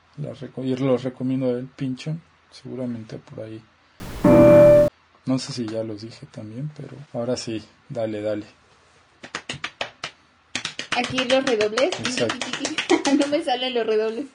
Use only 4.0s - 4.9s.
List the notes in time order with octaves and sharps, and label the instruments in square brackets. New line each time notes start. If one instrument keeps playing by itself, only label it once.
[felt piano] G2 B2 E3 [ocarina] D5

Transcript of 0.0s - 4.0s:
la y los recomiendo a él, seguramente por ahí.